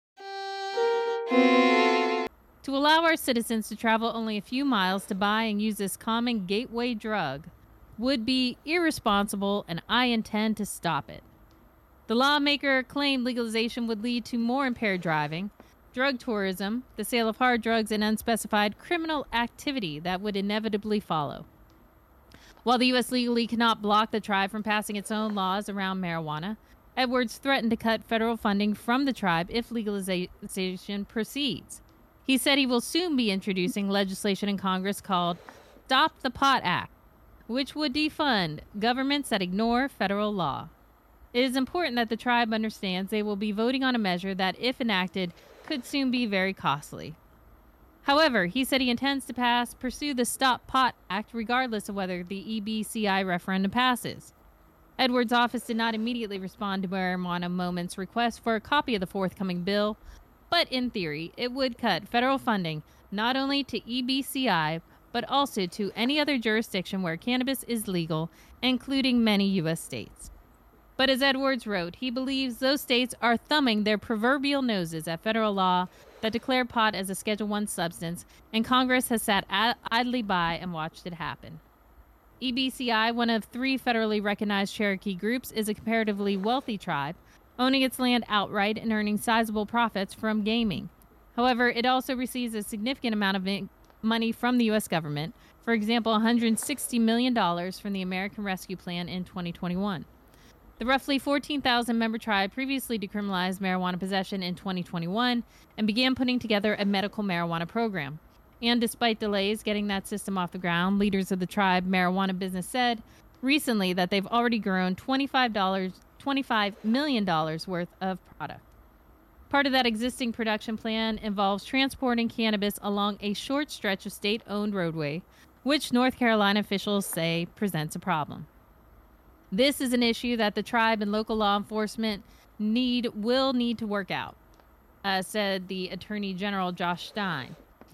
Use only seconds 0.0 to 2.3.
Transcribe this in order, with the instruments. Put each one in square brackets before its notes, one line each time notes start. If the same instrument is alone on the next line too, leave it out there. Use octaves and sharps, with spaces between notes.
[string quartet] G4
[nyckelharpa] A#4
[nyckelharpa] B3 C4 [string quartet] F4 F#4
[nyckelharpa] A4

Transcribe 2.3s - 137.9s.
To allow our citizens to travel only a few miles to buy and use this common gateway drug would be irresponsible, and I intend to stop it. The lawmaker claimed legalization would lead to more impaired driving, drug tourism, the sale of hard drugs, and unspecified criminal activity that would inevitably follow. While the U.S. legally cannot block the tribe from passing its own laws around marijuana, Edwards threatened to cut federal funding from the tribe if legalization proceeds. He said he will soon be introducing legislation in Congress called Stop the Pot Act, which would defund governments that ignore federal law. It is important that the tribe understands they will be voting on a measure that, if enacted, could soon be very costly. However, he said he intends to pass pursue the Stop Pot Act regardless of whether the EBCI referendum passes. Edwards' office did not immediately respond to Marijuana Moment's request for a copy of the forthcoming bill, but in theory, it would cut federal funding not only to EBCI, but also to any other jurisdiction where cannabis is legal, including many U.S. states. But as Edwards wrote, he believes those states are thumbing their proverbial noses at federal law that declared pot as a Schedule One substance, and Congress has sat idly by and watched it happen. EBCI, one of three federally recognized Cherokee groups, is a comparatively wealthy tribe, owning its land outright and earning sizable profits from gaming. However, it also receives a significant amount of money from the U.S. government, for example, $160 million from the American Rescue Plan in 2021. The roughly 14,000 member tribe previously decriminalized marijuana possession in 2021 and began putting together a medical marijuana program. And despite delays getting that system off the ground, leaders of the tribe marijuana business said recently that they've already grown $25, $25 million worth of product. Part of that existing production plan involves transporting cannabis along a short stretch of state owned roadway, which North Carolina officials say presents a problem. This is an issue that the tribe and local law enforcement need will need to work out, uh, said the Attorney General Josh Stein.